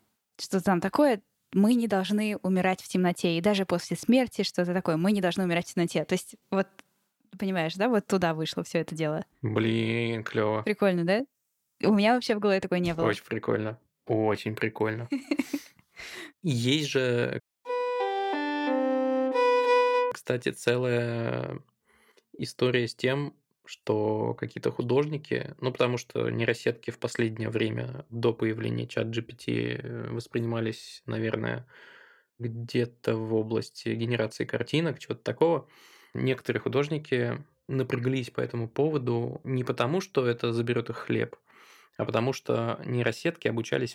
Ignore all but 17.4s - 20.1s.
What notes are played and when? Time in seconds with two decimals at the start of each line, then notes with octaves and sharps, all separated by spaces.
17.67 B4
18.00 G4
18.34 D4
18.67 C4
19.33 B4
19.66 B4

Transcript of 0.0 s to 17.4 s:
Что там такое, мы не должны умирать в темноте. И даже после смерти что-то такое, мы не должны умирать в темноте. То есть вот Понимаешь, да? Вот туда вышло все это дело. Блин, клево. Прикольно, да? У меня вообще в голове такой не было. Очень прикольно. Очень прикольно. Есть же,